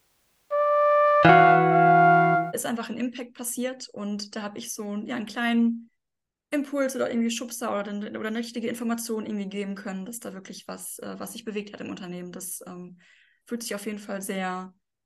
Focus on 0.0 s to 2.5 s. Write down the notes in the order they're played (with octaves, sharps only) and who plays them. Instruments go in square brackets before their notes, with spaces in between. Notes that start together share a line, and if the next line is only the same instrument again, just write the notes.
[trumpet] D5
[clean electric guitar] E3 F#4 [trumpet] F5
[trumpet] F5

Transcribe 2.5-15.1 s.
ist einfach ein Impact passiert und da habe ich so ja, einen kleinen Impuls oder irgendwie Schubser oder, oder eine richtige Information irgendwie geben können, dass da wirklich was, äh, was sich bewegt hat im Unternehmen. Das ähm, fühlt sich auf jeden Fall sehr,